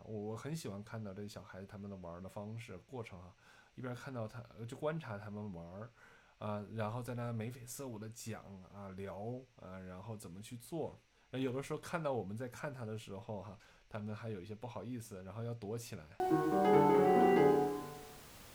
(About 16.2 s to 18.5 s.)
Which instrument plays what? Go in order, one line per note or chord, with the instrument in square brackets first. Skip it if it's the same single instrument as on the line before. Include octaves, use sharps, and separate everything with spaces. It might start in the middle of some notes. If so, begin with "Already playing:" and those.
Already playing: [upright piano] F#4
D#3
G3
G#4
D3 A4
G#4
F#3
G4
B3
G4
D3 G#4